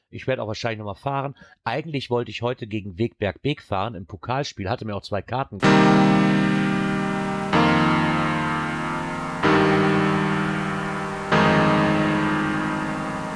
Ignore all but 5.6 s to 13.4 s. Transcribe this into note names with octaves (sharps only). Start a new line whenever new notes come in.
C3 D#3 G3 A#3
F2 D#3 A#3 F4
G#1 G2 D#3 G3
G1 F2 D#3 G#3 D#4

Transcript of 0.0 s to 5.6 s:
Ich werde auch wahrscheinlich nochmal fahren. Eigentlich wollte ich heute gegen Wegberg Beek fahren im Pokalspiel, hatte mir auch zwei Karten